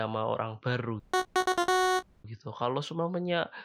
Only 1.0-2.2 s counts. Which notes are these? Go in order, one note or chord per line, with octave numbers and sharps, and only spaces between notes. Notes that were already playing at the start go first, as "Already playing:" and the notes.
F#4
F#4
F#4
F4
F#4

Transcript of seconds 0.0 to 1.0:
sama orang baru